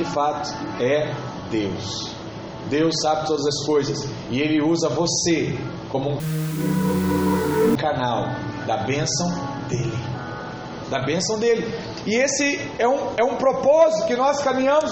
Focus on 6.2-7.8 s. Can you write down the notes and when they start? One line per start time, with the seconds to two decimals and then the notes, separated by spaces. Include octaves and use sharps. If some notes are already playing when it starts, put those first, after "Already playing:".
Already playing: D#3
6.43 F2 D3 F#3 B4
6.75 A#4
7.07 A4
7.38 D3 G3 A#3 D#4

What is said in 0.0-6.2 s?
de fato é Deus. Deus sabe todas as coisas e Ele usa você como um